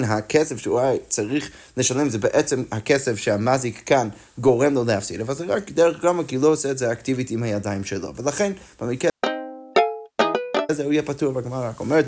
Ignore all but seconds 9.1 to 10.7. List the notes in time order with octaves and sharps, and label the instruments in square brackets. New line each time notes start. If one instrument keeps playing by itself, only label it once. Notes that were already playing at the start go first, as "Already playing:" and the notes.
[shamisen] C4 D#4
A4 F5 G#5
E3 D#4 G#4
B4
D4 G#4 E5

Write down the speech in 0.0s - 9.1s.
הכסף שהוא היה צריך לשלם זה בעצם הכסף שהמזיק כאן גורם לו להפסיד, אבל זה רק דרך גרמה, כי לא עושה את זה אקטיבית עם הידיים שלו, ולכן במקרה